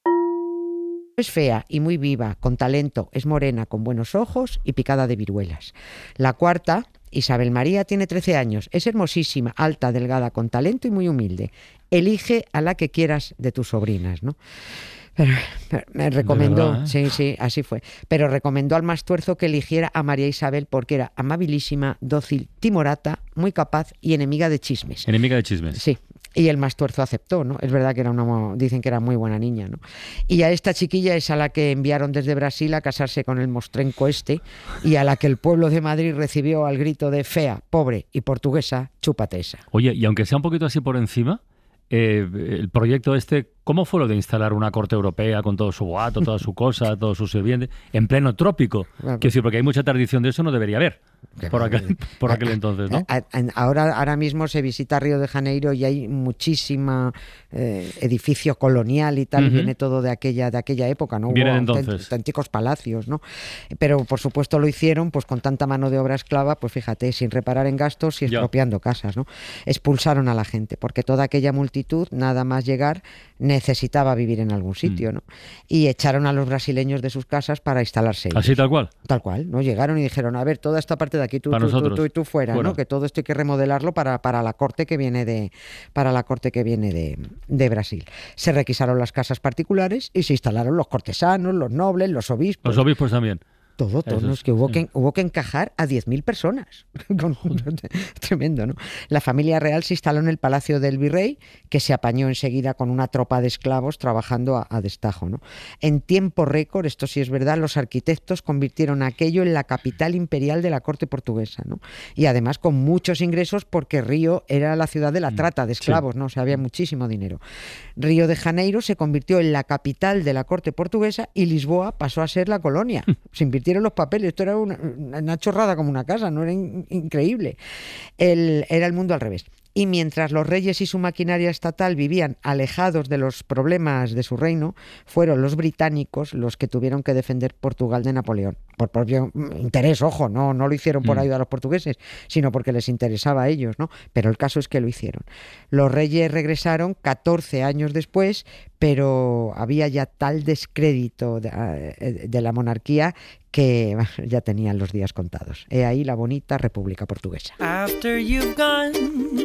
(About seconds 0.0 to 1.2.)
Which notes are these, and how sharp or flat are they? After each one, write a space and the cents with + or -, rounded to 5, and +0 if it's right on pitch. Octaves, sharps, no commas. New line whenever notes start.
F4 -25